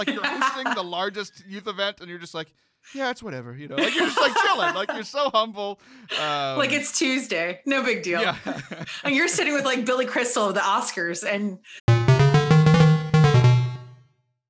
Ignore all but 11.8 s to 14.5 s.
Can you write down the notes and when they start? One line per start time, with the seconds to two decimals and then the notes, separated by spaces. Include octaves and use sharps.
11.88 A#2
12.08 C3
12.19 C#3
12.34 D3
12.51 D#3
12.67 D#3
12.74 E3
12.81 D#3
13.14 D#3
13.24 D3
13.34 B2
13.45 B2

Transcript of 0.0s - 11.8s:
Like you're hosting the largest youth event, and you're just like, yeah, it's whatever, you know. Like you're just like chilling, like you're so humble. Um, like it's Tuesday, no big deal. yeah, And you're sitting with like Billy Crystal of the Oscars, and